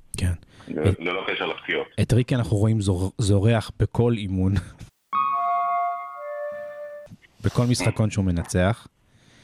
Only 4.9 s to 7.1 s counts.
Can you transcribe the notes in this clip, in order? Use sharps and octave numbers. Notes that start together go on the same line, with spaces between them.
C#6 D#6
F5
D5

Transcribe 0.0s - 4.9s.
כן. ללא קשר לפציעות. את ריקי אנחנו רואים זור... זורח בכל אימון,